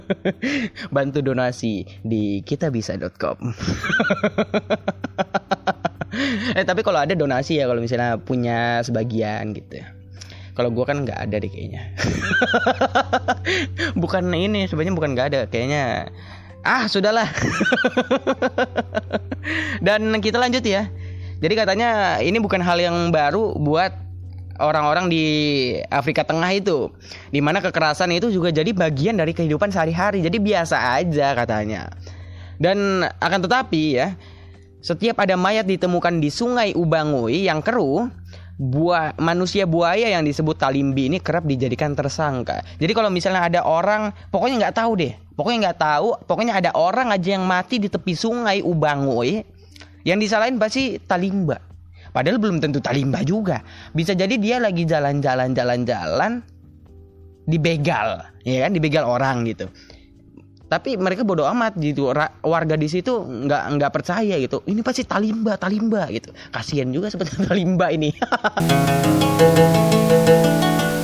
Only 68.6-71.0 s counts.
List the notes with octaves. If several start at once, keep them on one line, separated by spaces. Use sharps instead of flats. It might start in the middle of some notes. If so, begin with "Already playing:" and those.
Already playing: E2
C#3
C#3
G#2
C#4
E3
E3
A3
A3
E3
E3
D4
F#4
D4